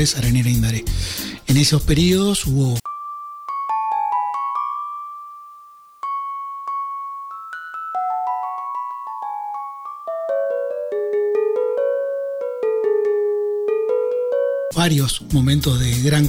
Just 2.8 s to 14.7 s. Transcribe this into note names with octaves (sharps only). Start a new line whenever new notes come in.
D6
C#6
A5
G#5
B5
C#6
D6
C#6
C#6
E6
F#6
E6
F#5
A5
B5
C#6
C#6
B5
C#6
A5
G#5
C#6
D6
E5
C#5
B4
D5
G#4
G#4
A4
B4
C#5
B4
A4
G#4
G#4
A4
B4
B4
C#5